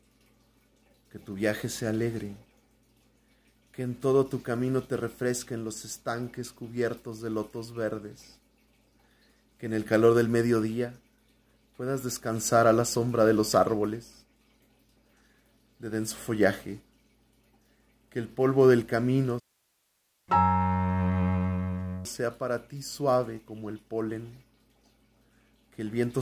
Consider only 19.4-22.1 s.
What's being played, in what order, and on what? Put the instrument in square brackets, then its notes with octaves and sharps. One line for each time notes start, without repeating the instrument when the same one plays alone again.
[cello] F#2 [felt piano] G#5 A#5 E6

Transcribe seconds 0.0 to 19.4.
Que tu viaje sea alegre, que en todo tu camino te refresquen los estanques cubiertos de lotos verdes, que en el calor del mediodía puedas descansar a la sombra de los árboles de denso follaje, que el polvo del camino